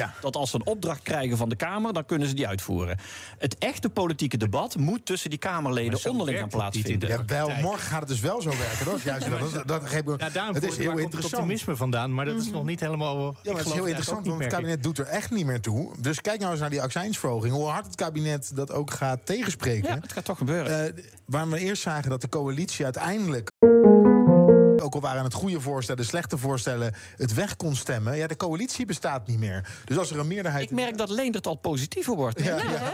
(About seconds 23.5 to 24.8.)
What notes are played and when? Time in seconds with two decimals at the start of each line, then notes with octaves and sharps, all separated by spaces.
23.62 A#3
23.84 G#3
24.05 B3
24.27 F3
24.48 A#3